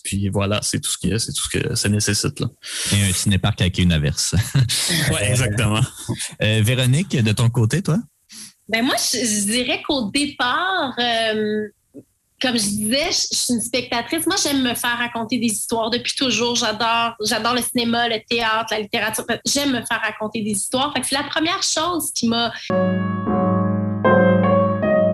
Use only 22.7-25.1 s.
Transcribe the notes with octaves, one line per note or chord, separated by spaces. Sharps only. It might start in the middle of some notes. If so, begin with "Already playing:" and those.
Already playing: G#2 F#3 C#5
G#2 F#3
G#2 F#3 C5
C#5
G#2 F#3 D#5